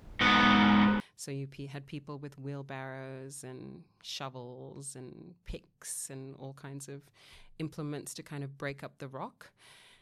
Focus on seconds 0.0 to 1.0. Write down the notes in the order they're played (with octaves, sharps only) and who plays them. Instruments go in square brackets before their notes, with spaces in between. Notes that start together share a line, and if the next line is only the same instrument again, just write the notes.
[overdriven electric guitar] G#2 B3